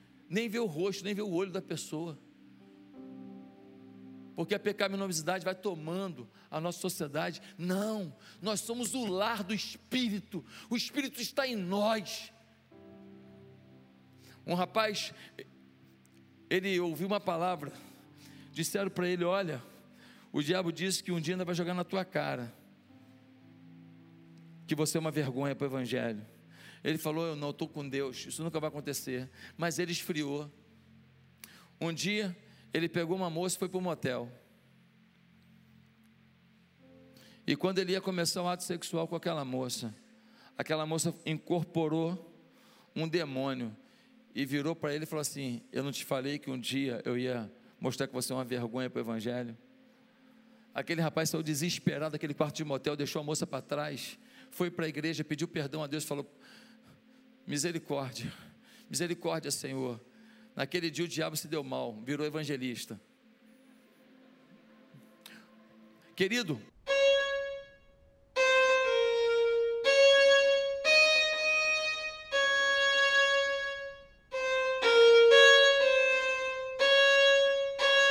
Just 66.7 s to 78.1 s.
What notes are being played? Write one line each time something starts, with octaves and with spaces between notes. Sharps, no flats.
C#5
C5
A#4
C#5
D#5
D#5
C#5
C5
A#4
C#5
C5
C#5
C#5